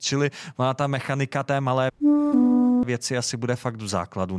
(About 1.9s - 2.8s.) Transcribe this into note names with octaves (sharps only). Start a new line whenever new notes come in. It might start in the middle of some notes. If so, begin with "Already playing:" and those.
D4
B3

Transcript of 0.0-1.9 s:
čili ona ta mechanika té malé